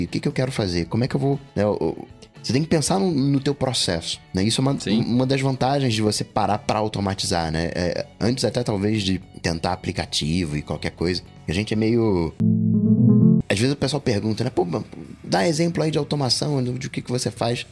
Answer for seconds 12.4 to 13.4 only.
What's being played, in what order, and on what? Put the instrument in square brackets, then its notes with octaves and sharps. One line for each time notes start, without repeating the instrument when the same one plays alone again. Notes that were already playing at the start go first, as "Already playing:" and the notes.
Already playing: [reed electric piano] A2 F3 A3
G#3
A3
B2 B3
G#3
C#3 F3 A3